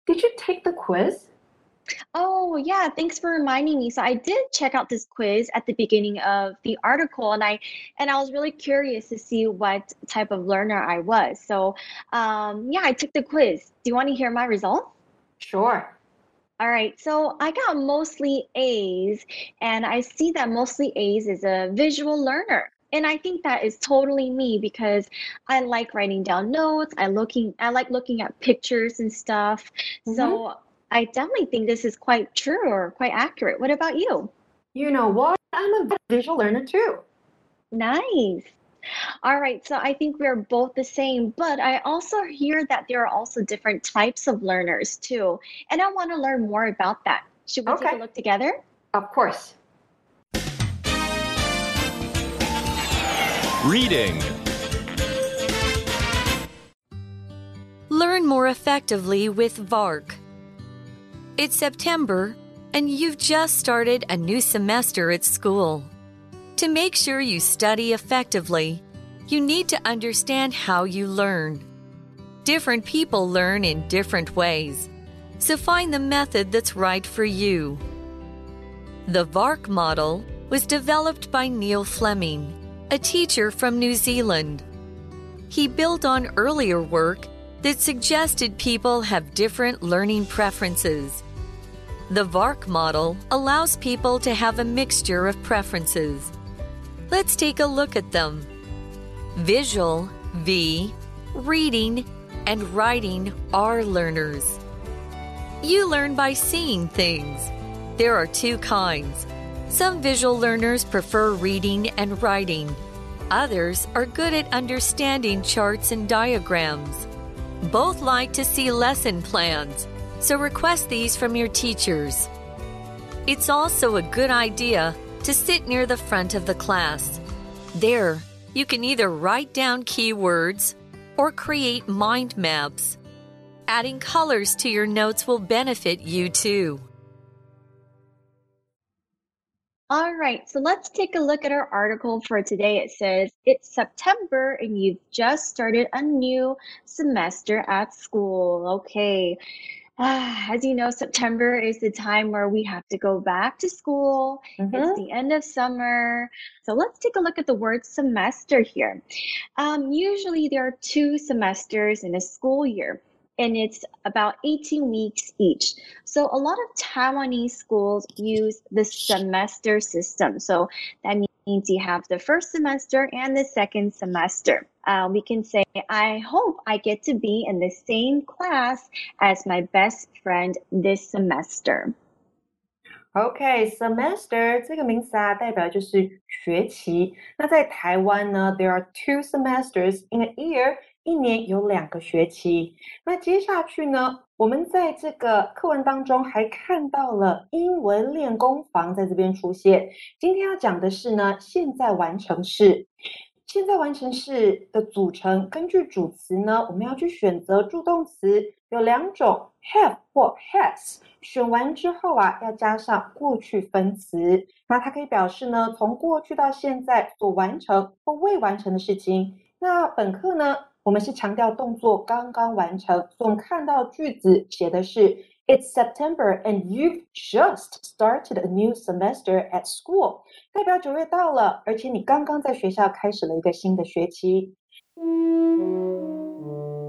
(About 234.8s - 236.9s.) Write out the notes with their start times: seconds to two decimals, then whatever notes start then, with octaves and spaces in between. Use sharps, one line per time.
234.97 E4
235.58 F#3
235.98 D#4
236.39 D3